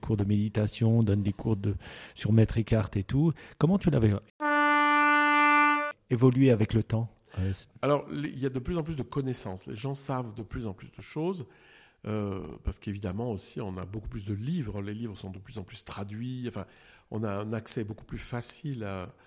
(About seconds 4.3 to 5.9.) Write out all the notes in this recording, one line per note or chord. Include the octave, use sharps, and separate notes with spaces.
D4